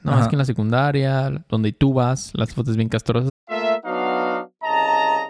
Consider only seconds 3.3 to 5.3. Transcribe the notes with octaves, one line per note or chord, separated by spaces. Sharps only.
A3 A#3 F4 E5
F#3 B3 D4 D#4 F#4 F5
C2 C#3 D#5 A5 A#5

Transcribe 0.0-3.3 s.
No, Ajá. es que en la secundaria, donde tú vas, las fotos bien castrosas.